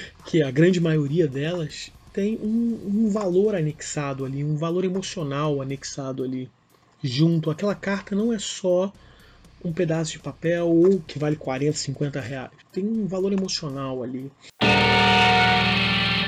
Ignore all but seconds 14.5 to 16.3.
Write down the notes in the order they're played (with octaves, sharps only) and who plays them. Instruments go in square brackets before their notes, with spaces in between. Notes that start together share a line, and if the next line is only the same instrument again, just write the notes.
[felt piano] D#1 [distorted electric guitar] F3 G3 [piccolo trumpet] A#4 [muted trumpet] F#5